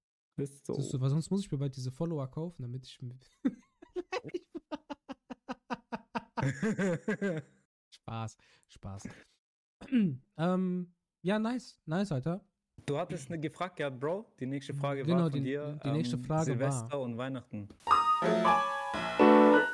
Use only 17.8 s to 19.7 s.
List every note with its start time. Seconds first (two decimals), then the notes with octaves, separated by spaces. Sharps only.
17.87 A#5 D#6
18.22 F3 F#3 A3
18.45 C#5 G#5 A5 B5 D6
18.94 A#1
19.19 A3 D4 F#4 A4 B4 E7
19.52 A#5 F#6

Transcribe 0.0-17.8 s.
Ist so. Ist so, weil sonst muss ich mir bald diese Follower kaufen, damit ich. Spaß, Spaß. ähm, ja, nice, nice, Alter. du hattest eine gefragt gehabt, Bro. Die nächste Frage Genau, war von die- dir. ähm, die nächste Frage Silvester war- und Weihnachten.